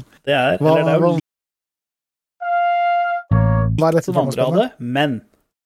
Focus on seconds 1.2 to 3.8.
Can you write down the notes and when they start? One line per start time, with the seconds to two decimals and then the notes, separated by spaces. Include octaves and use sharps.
2.43 F5
3.31 A1 A#3 C#5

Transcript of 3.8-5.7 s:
hva er litt dette som noe andre hadde, men